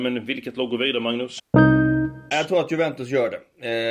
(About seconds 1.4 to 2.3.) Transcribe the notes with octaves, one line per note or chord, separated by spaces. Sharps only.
C2 D#4 G6